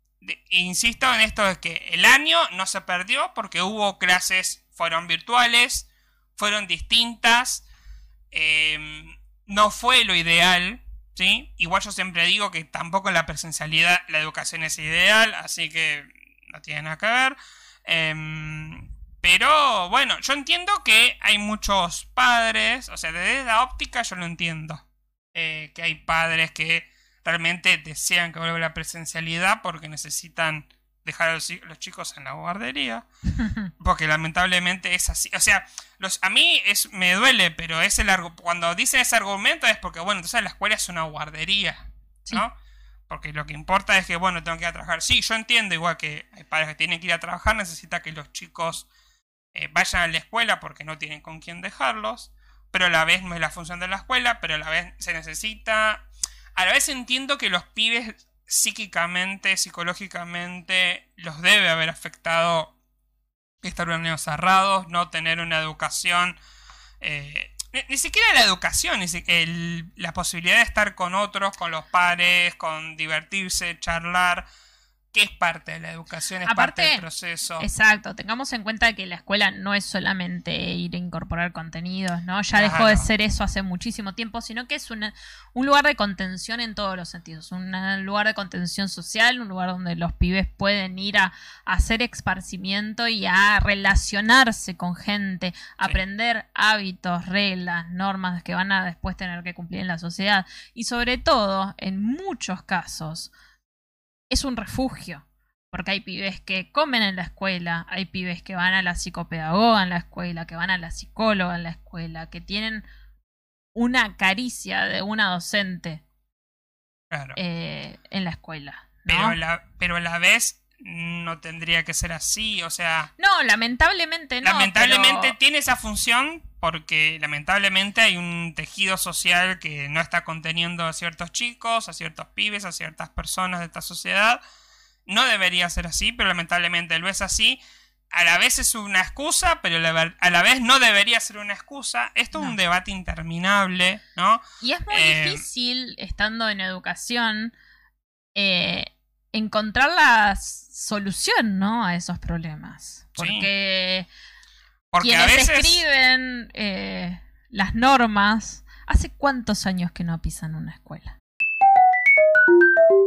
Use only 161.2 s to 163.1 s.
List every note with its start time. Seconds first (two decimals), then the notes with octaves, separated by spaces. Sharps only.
161.40 E7
161.61 G5
161.76 F#5
161.93 B6
162.06 C#7
162.17 D#5
162.35 F#6
162.48 F4
162.61 G6
162.77 E5
162.90 G4